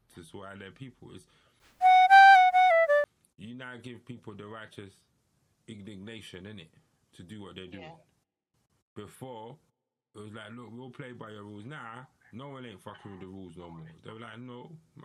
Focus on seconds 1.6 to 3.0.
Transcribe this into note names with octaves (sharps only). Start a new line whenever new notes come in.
F#5
G5
F#5
F#5
E5
D5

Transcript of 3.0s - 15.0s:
you now give people the righteous indignation in it to do what they're doing. Yeah. Before it was like, look, we'll play by your rules. Now no one ain't fucking with the rules no more. They were like, no,